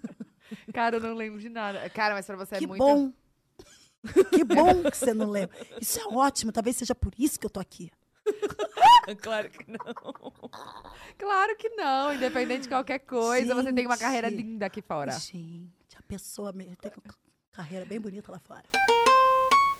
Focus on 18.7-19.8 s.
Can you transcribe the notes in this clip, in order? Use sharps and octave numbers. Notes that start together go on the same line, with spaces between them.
G5
A#4
C5
C#6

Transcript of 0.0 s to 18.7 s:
Cara, eu não lembro de nada. Cara, mas pra você que é muito. bom. que bom que você não lembra. Isso é ótimo. Talvez seja por isso que eu tô aqui. Claro que não. Claro que não. Independente de qualquer coisa, você tem uma carreira Gente. linda aqui fora. Gente, a pessoa me- tem uma carreira bem bonita lá fora.